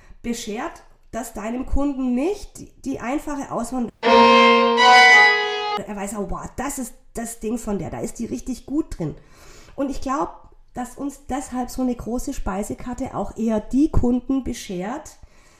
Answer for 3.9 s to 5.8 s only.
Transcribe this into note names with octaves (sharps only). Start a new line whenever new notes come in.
A#3 C5
F#5 B5
G#4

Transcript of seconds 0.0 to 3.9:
beschert das deinem Kunden nicht die, die einfache Auswahl.